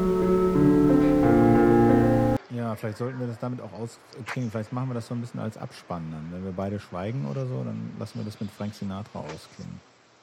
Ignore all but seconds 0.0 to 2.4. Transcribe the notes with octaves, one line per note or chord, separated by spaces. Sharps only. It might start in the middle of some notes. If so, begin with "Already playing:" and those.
Already playing: F#3 A3
F#3
D3
C4
A#2
A#2
C4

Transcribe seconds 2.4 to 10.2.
Ja, vielleicht sollten wir das damit auch auskriegen. Vielleicht machen wir das so ein bisschen als Abspann dann. Wenn wir beide schweigen oder so, dann lassen wir das mit Frank Sinatra ausklingen.